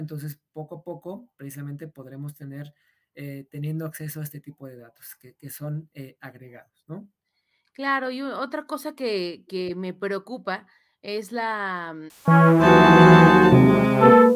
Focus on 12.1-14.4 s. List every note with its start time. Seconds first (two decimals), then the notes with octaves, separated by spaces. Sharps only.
12.28 E3 C#4
12.62 D#2 F3 F#3 F#4 G#4 C5 A5
13.52 C3 G#3
14.01 A#3 A4 B4